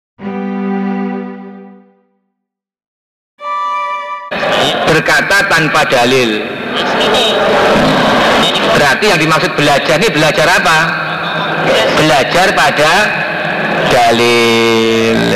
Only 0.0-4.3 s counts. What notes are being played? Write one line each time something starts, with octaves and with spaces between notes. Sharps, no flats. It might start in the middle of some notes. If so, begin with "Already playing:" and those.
G3 B3 G4
D5 B5